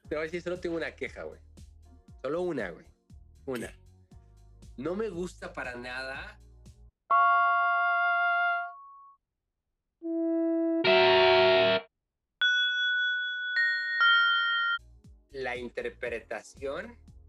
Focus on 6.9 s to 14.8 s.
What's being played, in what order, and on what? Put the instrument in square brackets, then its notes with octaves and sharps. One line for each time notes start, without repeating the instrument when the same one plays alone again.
[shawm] F5 [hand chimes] C#6
[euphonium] E4
[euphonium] F#4 [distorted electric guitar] A#4 E5
[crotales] F#6
A#6
F6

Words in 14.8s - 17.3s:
la interpretación